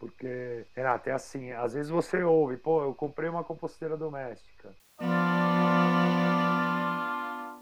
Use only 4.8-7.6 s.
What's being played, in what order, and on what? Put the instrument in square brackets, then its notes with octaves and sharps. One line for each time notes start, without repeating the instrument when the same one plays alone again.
[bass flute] F3 [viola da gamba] B3 [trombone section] D4 F4 [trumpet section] D5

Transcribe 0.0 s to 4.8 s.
Porque, Renato, é assim, às vezes você ouve, pô, eu comprei uma composteira doméstica.